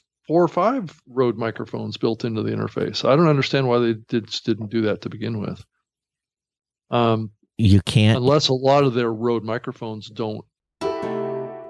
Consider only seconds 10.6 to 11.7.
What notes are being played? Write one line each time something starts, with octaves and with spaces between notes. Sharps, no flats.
E4 F#4 G4 A4
C3 A3 D#4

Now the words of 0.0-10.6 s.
four or five Rode microphones built into the interface. I don't understand why they did, didn't do that to begin with. Um, you can't unless a lot of their Rode microphones don't